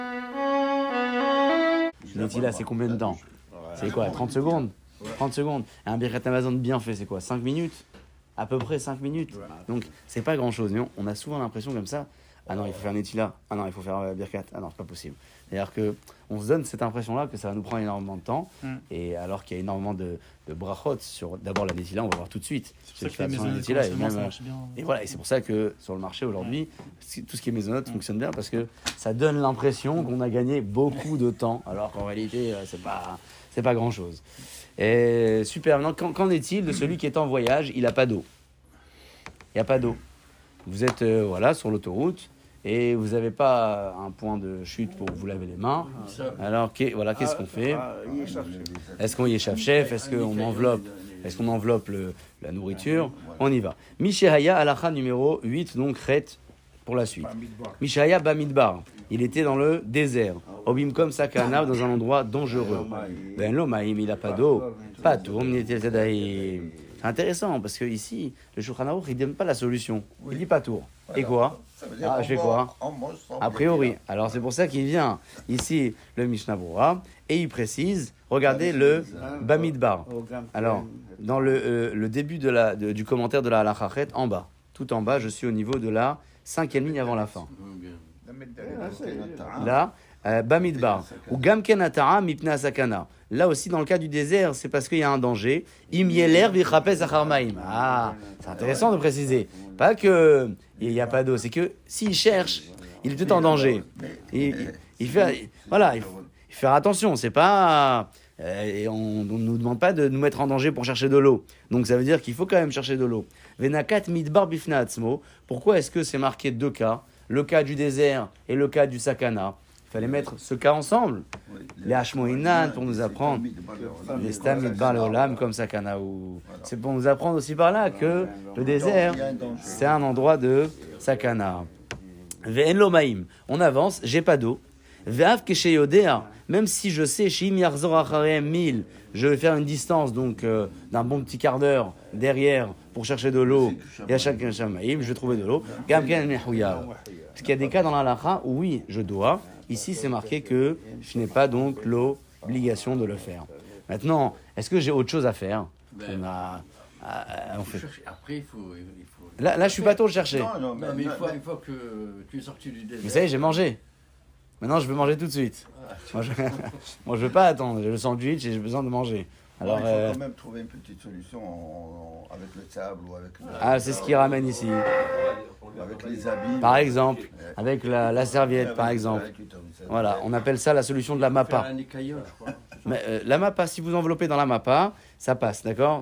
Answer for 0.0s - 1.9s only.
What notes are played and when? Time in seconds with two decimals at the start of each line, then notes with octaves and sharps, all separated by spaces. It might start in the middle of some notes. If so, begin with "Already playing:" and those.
Already playing: B3
0.34 C#4
0.92 B3
1.20 C#4
1.49 E4